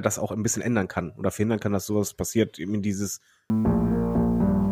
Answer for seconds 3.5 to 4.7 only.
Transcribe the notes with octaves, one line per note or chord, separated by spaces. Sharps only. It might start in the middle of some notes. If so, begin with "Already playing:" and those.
Already playing: A2
A#1
A#3
A#1
G2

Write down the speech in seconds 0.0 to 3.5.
das auch ein bisschen ändern kann oder verhindern kann, dass sowas passiert, eben dieses